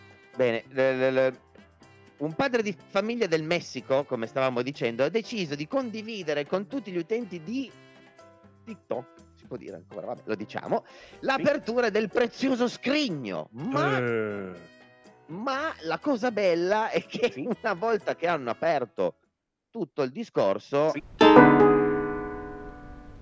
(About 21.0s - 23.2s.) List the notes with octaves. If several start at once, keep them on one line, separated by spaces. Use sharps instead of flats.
G#3 D#4 A4
D3 B3 B4
G#4